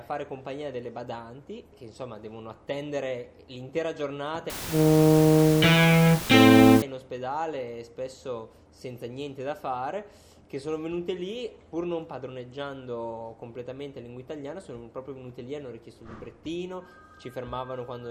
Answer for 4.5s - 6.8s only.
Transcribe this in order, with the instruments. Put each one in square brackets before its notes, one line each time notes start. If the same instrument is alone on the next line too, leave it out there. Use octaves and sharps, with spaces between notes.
[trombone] D#3
[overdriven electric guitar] E3
[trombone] A2 [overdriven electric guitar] C4